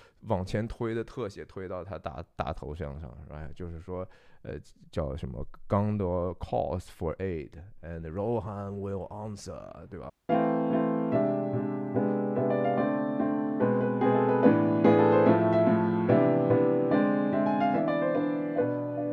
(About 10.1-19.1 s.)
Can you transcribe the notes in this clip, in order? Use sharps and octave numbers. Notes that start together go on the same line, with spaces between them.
E3 A3 C4 F5
E3 A3 C4
C3 G#3 D4 E5
C3 G#3 D4
C3 G#3 B3 D4
C3 G#3 B3 D4 E5
D5
F5
D3 A3 C4 D5
D3 A3 C4
B2 G#3 C4 B4
B4
B2 G#3 C4 G#4
A4
B4
A2 E3 B3 D4 B4
A2 E3 B3 D4 G#4
A4
C5
A2 F3 A3 E5
E5
E5
A2 F3 A3
C3 E3 B3 D4 E5
C3 E3 B3 D4
D3 G#3 C4 D5
D3 G#3 C4 E5
G#5
F5
E3 B3 D4 E5
D5
C5
E3 B3 D4
B2 B3 D4 B4
D4